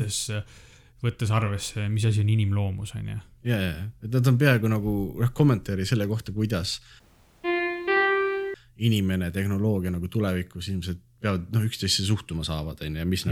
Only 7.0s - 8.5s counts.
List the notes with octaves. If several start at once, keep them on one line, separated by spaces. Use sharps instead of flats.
F4
G4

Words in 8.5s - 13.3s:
inimene, tehnoloogia nagu tulevikus ilmselt peavad noh, üksteisse suhtuma saavad, on ju, ja mis ja.